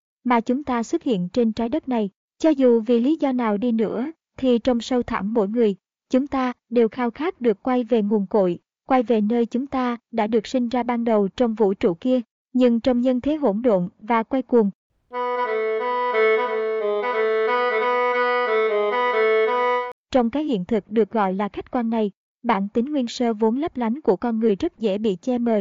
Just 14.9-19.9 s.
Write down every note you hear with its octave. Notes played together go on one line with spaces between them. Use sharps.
B3
B3
A3
B3
A3
B3
A3
G#3
B3
A3
B3
A3
B3
B3
A3
G#3
B3
A3
B3